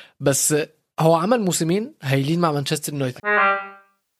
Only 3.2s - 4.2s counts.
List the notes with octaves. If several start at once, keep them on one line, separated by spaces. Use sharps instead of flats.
G#3
G3